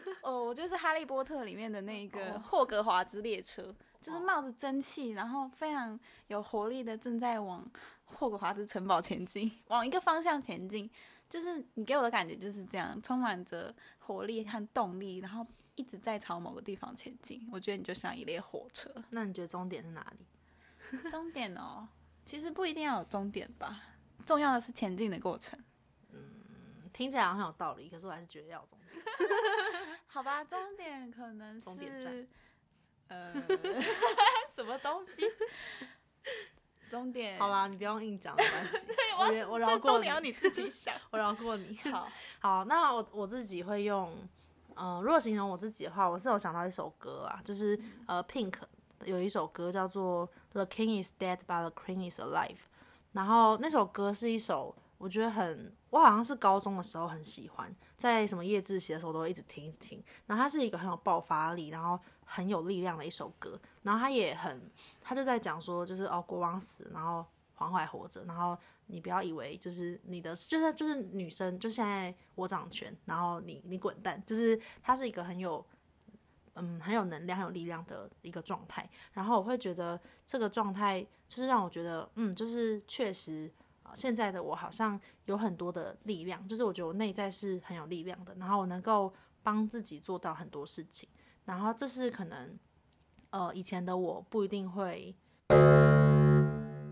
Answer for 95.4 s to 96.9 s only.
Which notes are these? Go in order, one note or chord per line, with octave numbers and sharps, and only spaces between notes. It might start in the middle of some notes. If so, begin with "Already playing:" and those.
D2